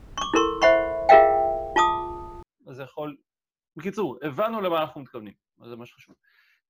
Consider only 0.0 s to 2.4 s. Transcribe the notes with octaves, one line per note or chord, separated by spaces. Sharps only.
C#6 D6
E4 A4 A#4 C6 C#6
C5 E5 F#5 B5 C#6
F4 G#4 A#4 E5 F5 G5
F4 A5 D6 D#6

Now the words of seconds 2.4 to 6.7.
אז זה יכול... בקיצור, הבנו למה אנחנו מתכוונים, אז זה מה שחשוב.